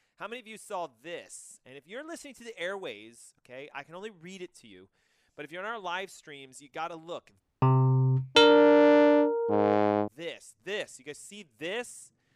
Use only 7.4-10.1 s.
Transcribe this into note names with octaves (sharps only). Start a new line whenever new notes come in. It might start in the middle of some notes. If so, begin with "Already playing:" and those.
C3
D4 A#4
G#2